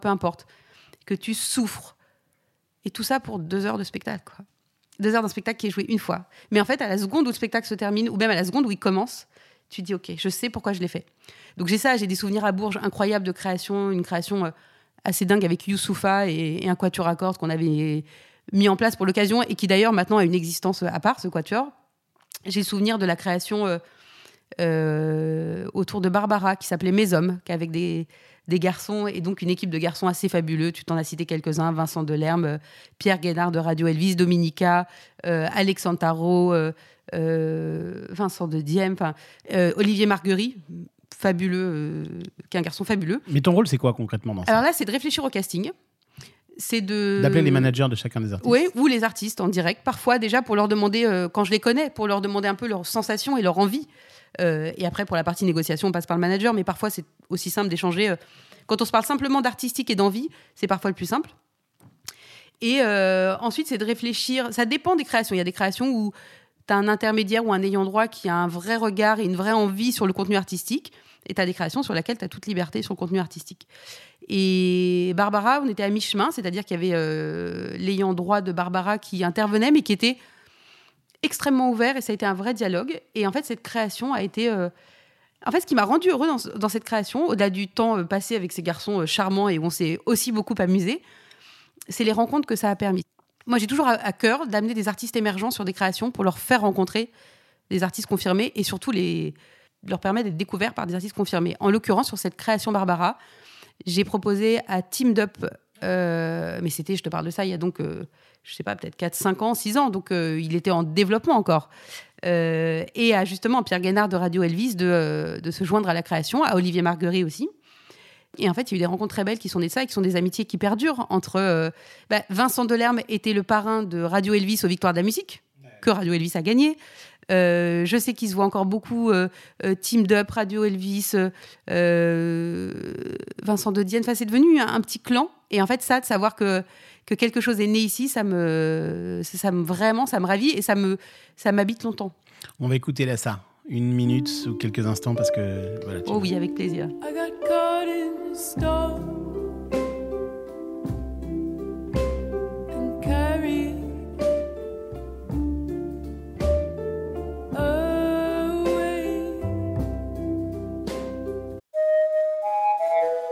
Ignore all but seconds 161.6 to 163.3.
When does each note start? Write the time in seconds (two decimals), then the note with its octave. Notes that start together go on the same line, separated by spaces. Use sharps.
161.74 D#5
162.13 D#5
162.43 G#5
162.79 E5
163.01 B4